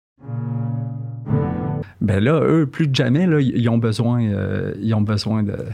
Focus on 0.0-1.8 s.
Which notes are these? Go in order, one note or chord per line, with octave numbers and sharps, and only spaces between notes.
A#2 C#3
F1 A2 D3 B3